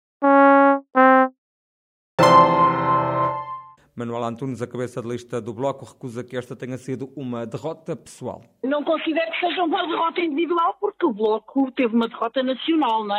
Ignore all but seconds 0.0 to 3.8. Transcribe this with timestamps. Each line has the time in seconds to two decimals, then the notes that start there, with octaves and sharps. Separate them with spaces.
0.23 C#4
0.96 C4
2.19 F1 E2 C3 A5 C6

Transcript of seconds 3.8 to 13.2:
Manuel Antunes, a cabeça de lista do Bloco, recusa que esta tenha sido uma derrota pessoal. Não considero que seja uma derrota individual, porque o Bloco teve uma derrota nacional, não